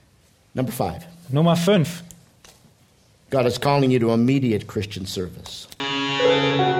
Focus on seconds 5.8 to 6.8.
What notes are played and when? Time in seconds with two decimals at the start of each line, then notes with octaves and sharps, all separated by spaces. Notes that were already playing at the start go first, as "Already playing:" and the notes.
Already playing: C#3
6.19 B4
6.25 A4
6.59 F#4